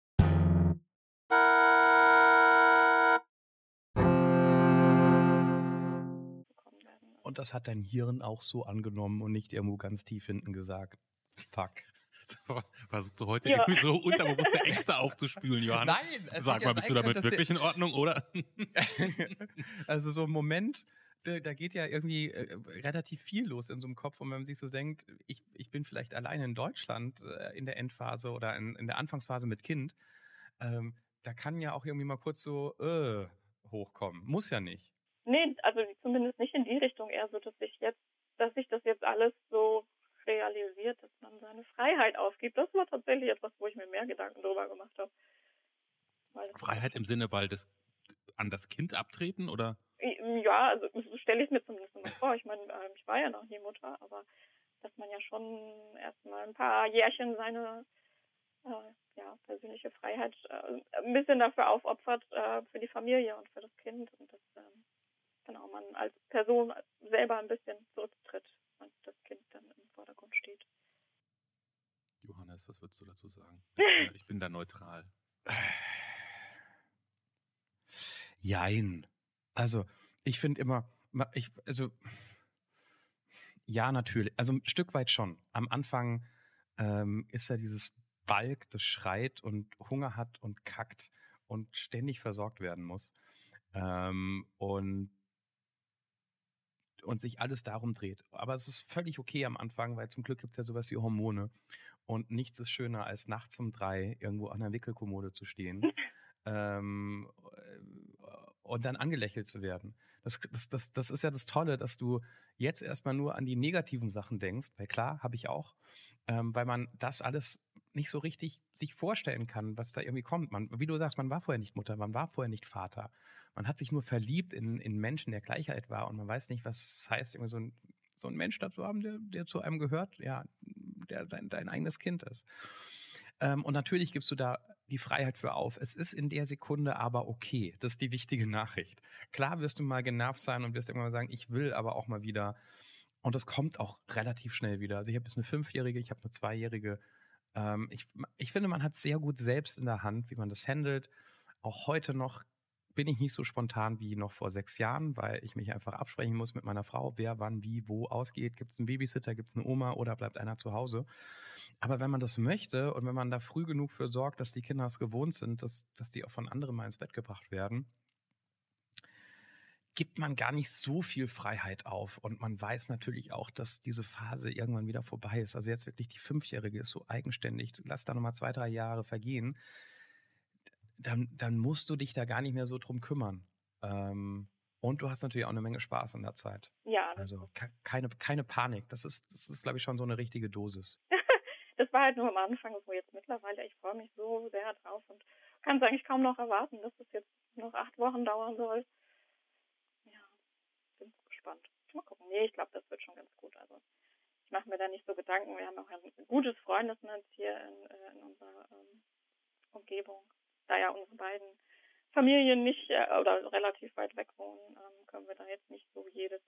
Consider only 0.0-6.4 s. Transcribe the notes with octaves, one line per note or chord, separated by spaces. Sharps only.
F2 D#3 F3
E4 A#4 F#5
C3 F3